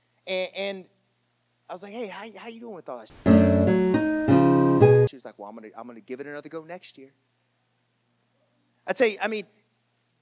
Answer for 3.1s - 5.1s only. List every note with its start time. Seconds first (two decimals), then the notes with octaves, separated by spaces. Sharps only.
3.26 F#2 A3 D4
3.67 F#3
3.94 D#4
4.28 C#3 F3 D#4
4.80 B2 G#4 G#5